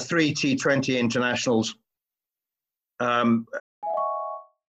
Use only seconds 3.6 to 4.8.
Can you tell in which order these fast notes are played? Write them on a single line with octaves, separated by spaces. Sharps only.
G#5 E5 F#5 D#5 C#6